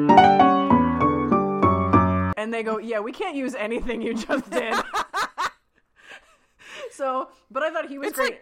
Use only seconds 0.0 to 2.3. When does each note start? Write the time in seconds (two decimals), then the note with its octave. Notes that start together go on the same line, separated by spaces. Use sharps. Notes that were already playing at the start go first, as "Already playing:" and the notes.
Already playing: D3
0.09 G3 A#5
0.17 F#5
0.24 G5
0.39 C#4 F#5
0.70 E2 B5
1.01 D3 C#6
1.31 G3 D6
1.63 F#2 C#6
1.93 F#2 D6